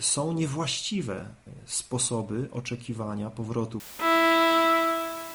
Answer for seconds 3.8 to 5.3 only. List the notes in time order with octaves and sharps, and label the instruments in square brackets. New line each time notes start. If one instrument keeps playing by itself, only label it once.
[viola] E4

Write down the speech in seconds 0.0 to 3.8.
są niewłaściwe sposoby oczekiwania powrotu